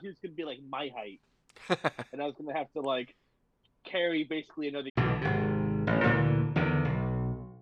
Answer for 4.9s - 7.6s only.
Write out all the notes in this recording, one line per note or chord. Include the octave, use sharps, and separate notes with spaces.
B1 B2 D3 E3
G#1 C3
A1
D2 A#2 D3 E3
E2 D3 D#3
B1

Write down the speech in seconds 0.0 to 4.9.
he was gonna be like my height, and I was gonna have to like carry basically another